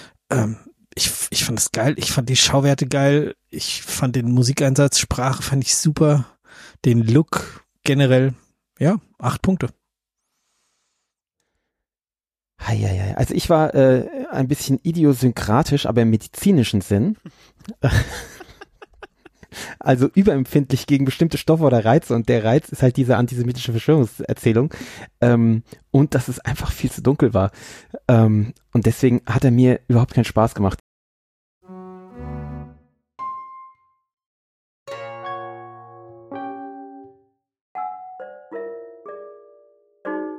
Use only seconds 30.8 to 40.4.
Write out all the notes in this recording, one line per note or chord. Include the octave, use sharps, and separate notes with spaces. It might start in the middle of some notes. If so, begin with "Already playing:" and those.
F#3
D2 B3
C6
A#2 C#5
F#5 C#6 G#6
C#4 G4 G5
F#5 G#5 E6
C5 D5
E4 F4 A#4 C#5 E5
G#4 D5
D#4 F#4 G#4 C5 D5